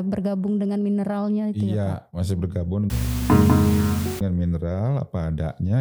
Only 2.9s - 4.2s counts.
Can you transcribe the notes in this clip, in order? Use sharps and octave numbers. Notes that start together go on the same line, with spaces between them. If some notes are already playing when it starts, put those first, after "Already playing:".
Already playing: C2 A#2 F#3 B3
F2 G#2 C#3 F#3 A#3
G#2
F#4